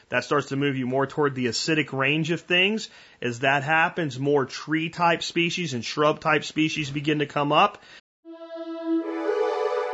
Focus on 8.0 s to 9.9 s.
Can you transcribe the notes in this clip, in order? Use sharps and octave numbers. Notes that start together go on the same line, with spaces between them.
E4
G#4 A4 B4 D5 F#5